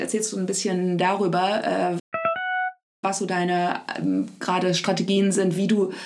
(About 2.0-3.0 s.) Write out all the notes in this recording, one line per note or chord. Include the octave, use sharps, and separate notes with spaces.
E5
E5
F#5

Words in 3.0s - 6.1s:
was so deine ähm, gerade Strategien sind, wie du